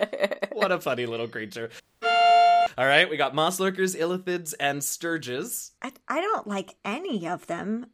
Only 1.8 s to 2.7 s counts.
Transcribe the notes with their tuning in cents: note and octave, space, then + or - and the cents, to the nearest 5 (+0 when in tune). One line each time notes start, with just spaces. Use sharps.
A4 +30 F5 +0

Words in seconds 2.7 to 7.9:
All right, we got moss lurkers, illithids, and stirges. I, I don't like any of them.